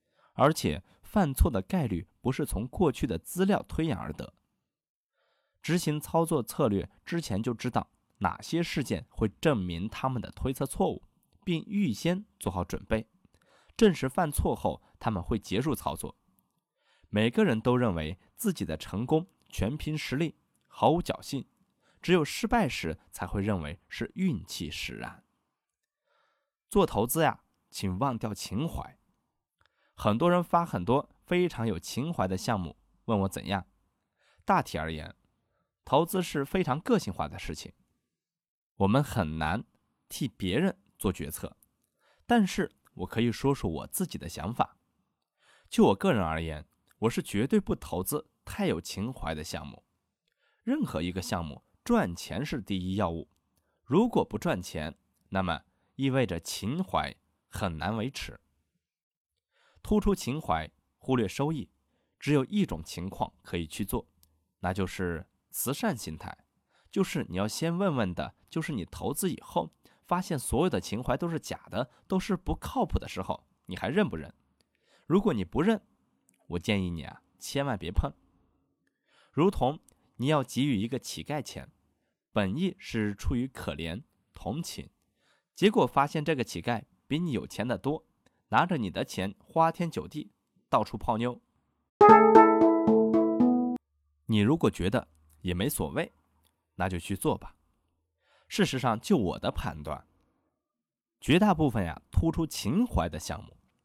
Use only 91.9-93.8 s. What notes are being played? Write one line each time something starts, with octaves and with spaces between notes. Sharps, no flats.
G#4
A3 A4
E4 A4
E4
A3
E4
B3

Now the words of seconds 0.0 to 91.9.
而且犯错的概率不是从过去的资料推演而得。执行操作策略之前就知道哪些事件会证明他们的推测错误，并预先做好准备。证实犯错后，他们会结束操作。每个人都认为自己的成功全凭实力，毫无侥幸；只有失败时才会认为是运气使然。做投资呀，请忘掉情怀。很多人发很多非常有情怀的项目，问我怎样。大体而言，投资是非常个性化的事情，我们很难替别人做决策，但是。我可以说说我自己的想法。就我个人而言，我是绝对不投资太有情怀的项目。任何一个项目赚钱是第一要务，如果不赚钱，那么意味着情怀很难维持。突出情怀，忽略收益，只有一种情况可以去做，那就是慈善心态。就是你要先问问的，就是你投资以后。发现所有的情怀都是假的，都是不靠谱的时候，你还认不认？如果你不认，我建议你啊，千万别碰。如同你要给予一个乞丐钱，本意是出于可怜同情，结果发现这个乞丐比你有钱的多，拿着你的钱花天酒地，到处泡妞，